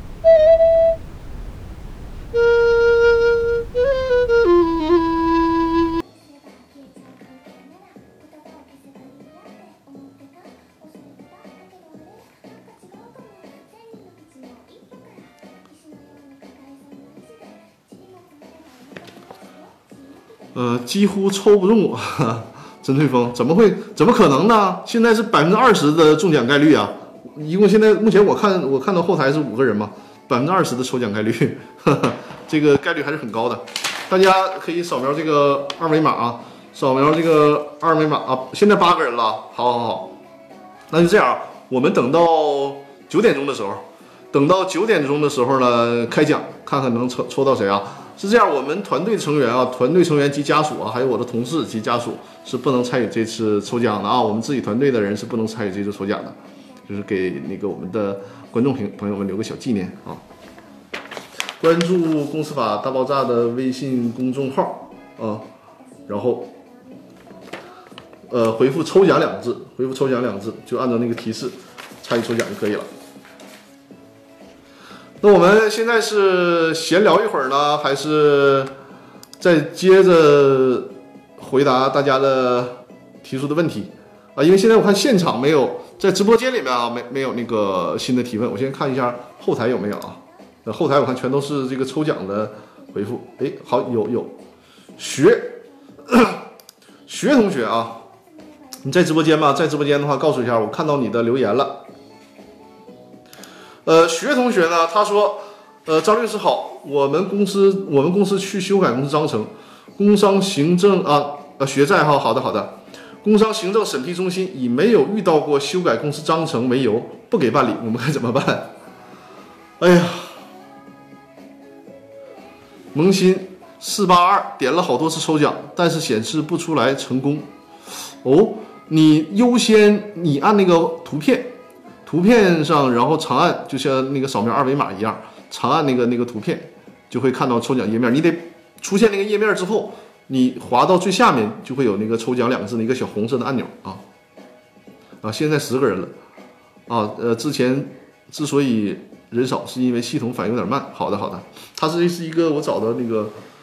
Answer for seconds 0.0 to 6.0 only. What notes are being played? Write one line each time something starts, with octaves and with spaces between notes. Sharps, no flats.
E5
D#5
E5
E5
A#4
B4
C#5
C5
B4
A#4
F4
E4
D#4
F4
E4